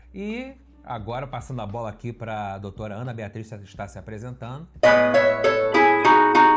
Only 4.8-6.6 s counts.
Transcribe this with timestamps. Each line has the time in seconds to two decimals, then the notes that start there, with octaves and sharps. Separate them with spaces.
4.83 A2 G#3 B3 B4 D#5
5.14 C#5 E5
5.44 A4 C#5
5.74 E4 G#4
6.04 D#4 F#4
6.35 D#4 F#4